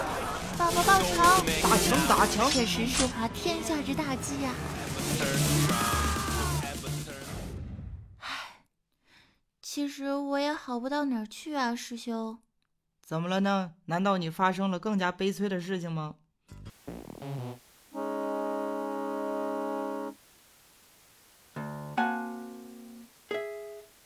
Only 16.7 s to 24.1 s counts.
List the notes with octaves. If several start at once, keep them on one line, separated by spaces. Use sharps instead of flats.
A#1
D#1
C#3
B2
G#3 C#4 D#4
D2
A#3 C4 F#4 F#5 G#5 A5
G#4 E5